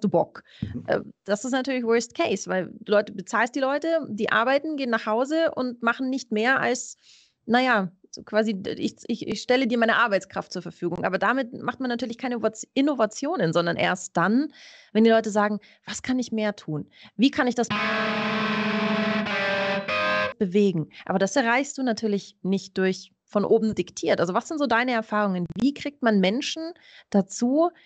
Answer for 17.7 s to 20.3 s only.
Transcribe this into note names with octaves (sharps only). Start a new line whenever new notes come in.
G#3 A3
G3 G#3
C5 D#5